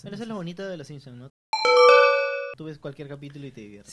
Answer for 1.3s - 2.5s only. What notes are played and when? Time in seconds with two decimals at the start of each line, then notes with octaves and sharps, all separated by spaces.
1.53 A5
1.65 B4
1.77 D6
1.89 C#5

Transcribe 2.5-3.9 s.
Tú ves cualquier capítulo y te diviertes.